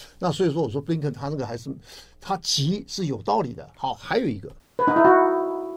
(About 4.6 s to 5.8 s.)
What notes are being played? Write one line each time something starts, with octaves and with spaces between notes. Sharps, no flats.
B4
D#4
E4
F#4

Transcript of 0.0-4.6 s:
那所以说我说布林肯他那个还是他急是有道理的。好，还有一个。